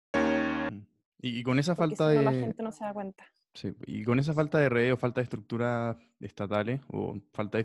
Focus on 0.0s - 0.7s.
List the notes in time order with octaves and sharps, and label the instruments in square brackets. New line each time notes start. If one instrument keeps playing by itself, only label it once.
[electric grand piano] D#2 D#3 A#3 C#4 C#5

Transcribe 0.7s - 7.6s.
Y, con esa falta de... La gente no se da cuenta. Sí, y con esa falta de redes o falta de estructuras estatales o falta de